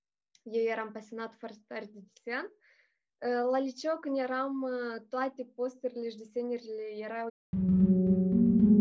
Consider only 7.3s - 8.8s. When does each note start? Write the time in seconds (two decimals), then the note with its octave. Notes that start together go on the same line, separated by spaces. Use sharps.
7.53 F#3
7.69 F#3
7.80 G3
8.07 G3
8.32 A#3
8.46 A3
8.59 G#3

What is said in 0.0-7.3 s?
Eu eram pasionat foarte tare de desen. La liceu, când eram, toate posterile și desenurile erau